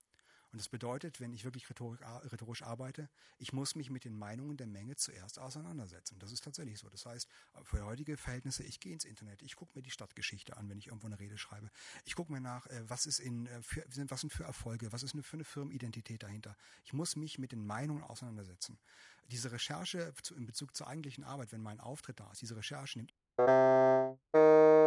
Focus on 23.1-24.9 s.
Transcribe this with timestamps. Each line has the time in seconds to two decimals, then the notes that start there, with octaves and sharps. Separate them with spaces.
23.38 B2
23.47 C3
24.34 D#3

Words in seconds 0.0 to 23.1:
Und das bedeutet, wenn ich wirklich rhetorisch arbeite, ich muss mich mit den Meinungen der Menge zuerst auseinandersetzen. Das ist tatsächlich so. Das heißt, für heutige Verhältnisse, ich gehe ins Internet, ich gucke mir die Stadtgeschichte an, wenn ich irgendwo eine Rede schreibe. Ich gucke mir nach, äh, was ist in, äh, für, was sind für Erfolge, was ist für eine Firmenidentität dahinter. Ich muss mich mit den Meinungen auseinandersetzen. Diese Recherche in Bezug zur eigentlichen Arbeit, wenn mein Auftritt da ist, diese Recherche nimmt